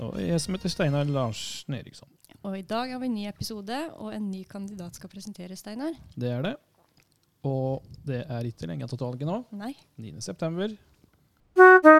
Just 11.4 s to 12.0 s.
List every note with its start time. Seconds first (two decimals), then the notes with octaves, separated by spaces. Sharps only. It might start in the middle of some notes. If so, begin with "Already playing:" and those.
11.57 F#4
11.83 D#4